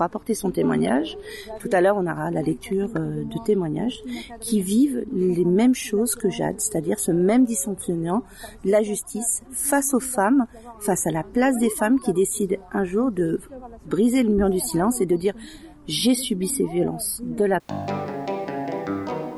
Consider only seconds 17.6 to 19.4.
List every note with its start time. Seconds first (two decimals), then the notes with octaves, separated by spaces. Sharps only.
17.69 G1
17.88 G2 D3 G3
18.08 C#3
18.28 E3 G3
18.48 C#3
18.68 E3 G3
18.87 G2
19.07 D#3 F#3 B3 D#4